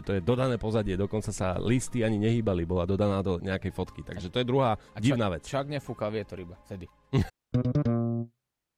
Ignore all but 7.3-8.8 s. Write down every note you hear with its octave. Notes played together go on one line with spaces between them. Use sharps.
B2
B2
D3
A#2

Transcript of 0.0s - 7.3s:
to je dodané pozadie, dokonca sa listy ani nehýbali, bola dodaná do nejakej fotky, takže to je druhá A divná vec. Čak nefúkal vietor iba, vtedy.